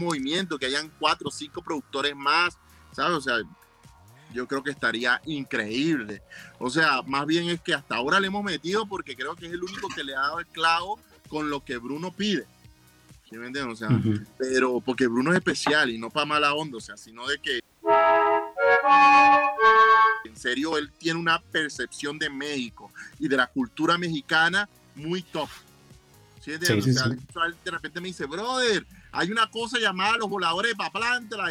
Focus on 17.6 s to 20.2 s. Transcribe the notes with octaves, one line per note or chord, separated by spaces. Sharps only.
E4 G#4 A#5
A#4 C#5 F#5 F6
D4 D5 G#5 C#6
A4 C#6 G6